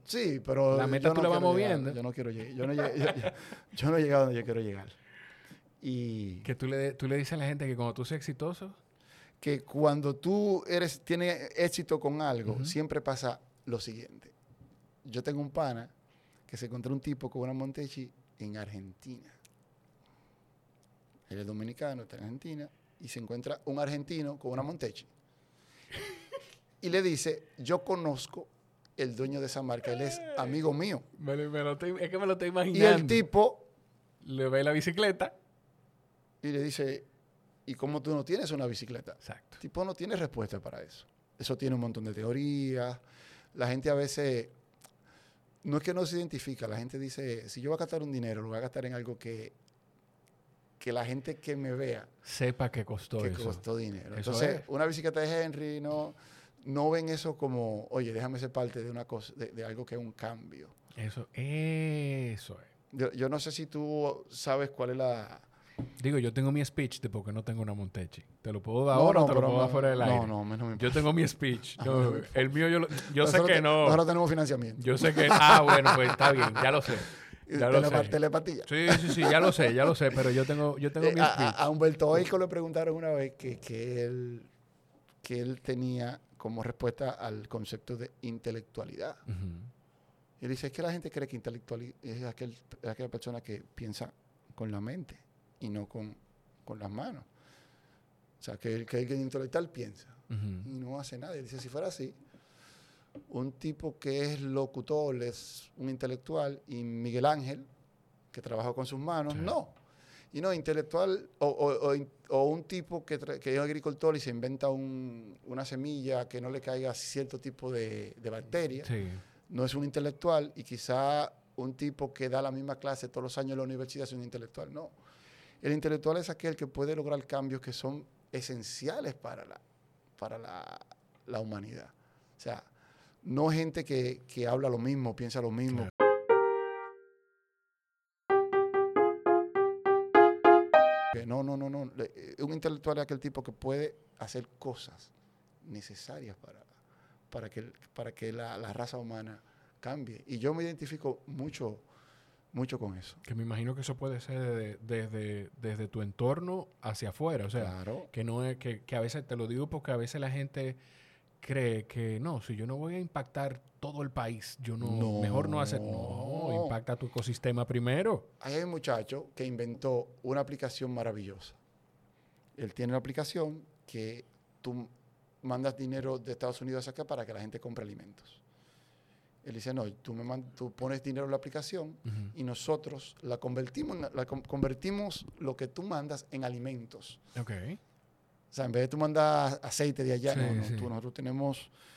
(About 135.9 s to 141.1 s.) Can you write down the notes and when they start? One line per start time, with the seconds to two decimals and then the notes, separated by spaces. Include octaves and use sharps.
136.00 G#4 C5
136.29 G4 A#4
138.30 G4
138.53 G4
138.74 G4
138.96 F4 G#4
139.26 F4 G#4
139.55 G4
139.86 G4
140.15 F4 G#4
140.44 F4 G#4
140.74 D#5 G5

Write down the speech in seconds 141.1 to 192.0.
que no, no, no, no. Eh, Un intelectual es aquel tipo que puede hacer cosas necesarias para, para que, para que la, la raza humana cambie. Y yo me identifico mucho, mucho con eso. Que me imagino que eso puede ser de- desde, desde tu entorno hacia afuera. O sea, Claro. que no es que, que a veces te lo digo porque a veces la gente cree que no, si yo no voy a impactar todo el país, yo no, No. mejor no hacer, no, impacta tu ecosistema primero. Hay un muchacho que inventó una aplicación maravillosa. Él tiene una aplicación que tú mandas dinero de Estados Unidos acá para que la gente compre alimentos. Él dice, no, tú, me man- tú pones dinero en la aplicación y nosotros la convertimos, en la, la con- convertimos lo que tú mandas en alimentos. Ok. O sea, en vez de tú mandar aceite de allá, Sí, no, no, sí. tú- nosotros tenemos